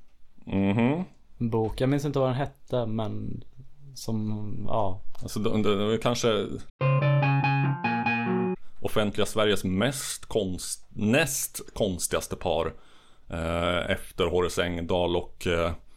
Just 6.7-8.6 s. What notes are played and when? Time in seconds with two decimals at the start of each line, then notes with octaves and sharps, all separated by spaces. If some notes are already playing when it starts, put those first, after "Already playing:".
6.81 C#3 C5
7.01 C#3 D5
7.22 C#3 G#5
7.43 C#3 G#5
7.64 F3
7.84 A#2 G#5
8.06 A#2 G#5
8.26 F#3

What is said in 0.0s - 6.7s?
Mhm. En bok. Jag minns inte vad den hette men som, ja. Alltså det, det var kanske